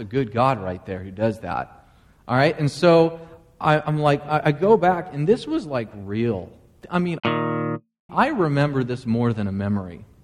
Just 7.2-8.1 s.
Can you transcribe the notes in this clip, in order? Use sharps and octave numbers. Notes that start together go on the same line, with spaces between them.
A#2 D#3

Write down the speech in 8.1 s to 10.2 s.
I remember this more than a memory.